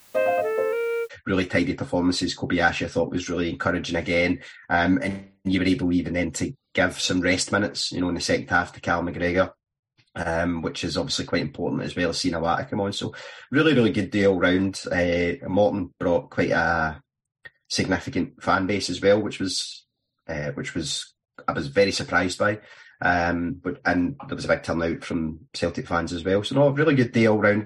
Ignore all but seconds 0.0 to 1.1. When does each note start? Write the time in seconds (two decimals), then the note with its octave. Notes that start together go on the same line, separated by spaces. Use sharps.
0.14 C5 D#5
0.26 F5
0.37 D#5
0.43 A4
0.58 C5
0.73 A#4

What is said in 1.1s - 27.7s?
really tidy performances. Kobayashi, I thought was really encouraging again. Um, and you were able even then to give some rest minutes, you know, in the second half to Cal McGregor. Um, which is obviously quite important as well, seeing Iwata come on. So really, really good day all round. Uh, Morton brought quite a significant fan base as well, which was, uh, which was, I was very surprised by. Um, but and there was a big turnout from Celtic fans as well. So no, really good day all round.